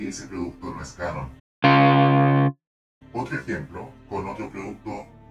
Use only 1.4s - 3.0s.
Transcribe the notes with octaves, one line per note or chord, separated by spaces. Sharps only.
C#3 F4